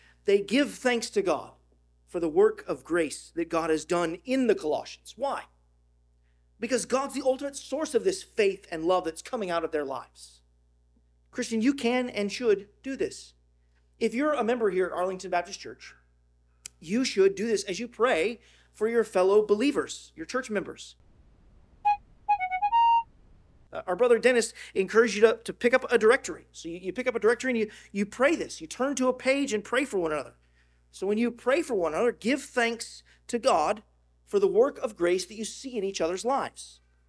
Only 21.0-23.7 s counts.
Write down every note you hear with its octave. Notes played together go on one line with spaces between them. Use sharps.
G#5
G#5
F#5
F#5
G#5
A#5